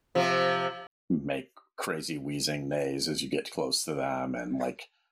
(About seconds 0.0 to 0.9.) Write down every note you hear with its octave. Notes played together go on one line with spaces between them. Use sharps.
C3 F3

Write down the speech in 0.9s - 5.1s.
make crazy wheezing neighs as you get close to them, and like